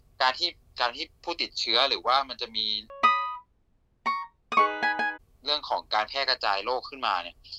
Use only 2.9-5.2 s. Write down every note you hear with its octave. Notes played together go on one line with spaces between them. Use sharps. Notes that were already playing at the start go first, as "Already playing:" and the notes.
Already playing: C#5
B5 D#6
A#5 C#6
D#6
D#4 G#4 B4 C#6
G#5 B5
G#5